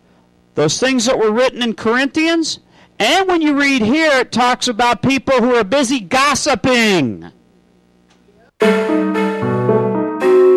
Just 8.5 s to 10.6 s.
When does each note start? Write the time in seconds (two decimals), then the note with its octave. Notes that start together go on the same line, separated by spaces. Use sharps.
8.62 G3 A3
8.89 D#4
9.14 G3 A4
9.42 B2
9.69 A3
9.95 D#4
10.21 C4 F#4